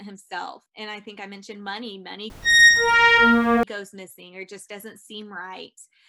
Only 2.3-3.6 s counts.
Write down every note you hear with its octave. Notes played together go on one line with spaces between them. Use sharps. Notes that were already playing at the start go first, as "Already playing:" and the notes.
A#6
A#4
A#3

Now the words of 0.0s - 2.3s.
himself. And I think I mentioned money, money